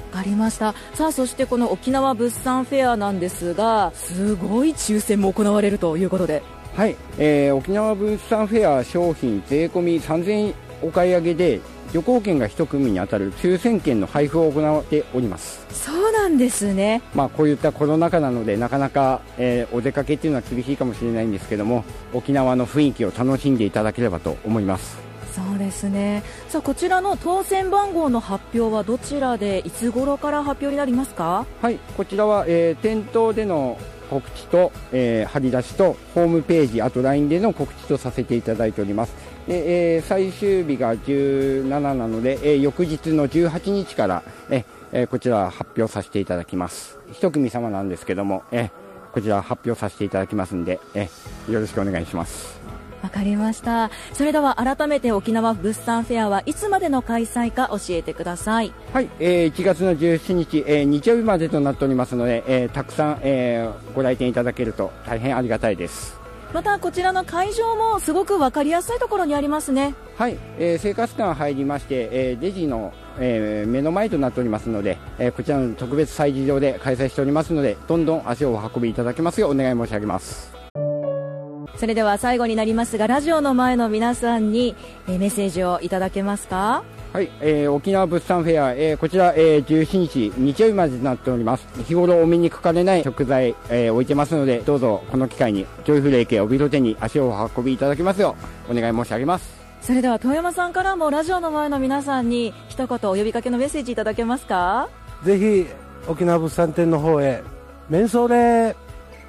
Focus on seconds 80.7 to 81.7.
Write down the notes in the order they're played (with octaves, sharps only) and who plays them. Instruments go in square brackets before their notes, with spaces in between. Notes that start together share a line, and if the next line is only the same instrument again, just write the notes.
[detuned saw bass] D3 [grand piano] D5
[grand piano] C#5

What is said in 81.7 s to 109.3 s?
それでは最後になりますがラジオの前の皆さんに、えー、メッセージをいただけますか？はい、えー、沖縄物産フェア、えー、こちら、えー、17日日曜日までとなっております。日頃お目にかかれない食材、えー、置いてますのでどうぞこの機会にジョイフル駅帯広店に足をお運びいただきますようお願い申し上げます。それでは遠山さんからもラジオの前の皆さんに一言お呼びかけのメッセージいただけますか？ぜひ沖縄物産展の方へメンソーレ